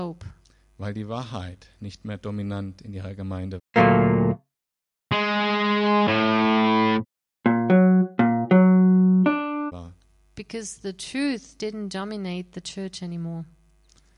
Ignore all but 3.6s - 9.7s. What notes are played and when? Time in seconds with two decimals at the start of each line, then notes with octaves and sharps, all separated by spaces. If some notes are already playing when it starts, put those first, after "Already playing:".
3.76 D2 A#2 D#3 F#3 A3 A#3
5.12 G#3
6.07 A2
7.46 A#2
7.70 F#3
8.19 A#2
8.51 F#3
9.26 D4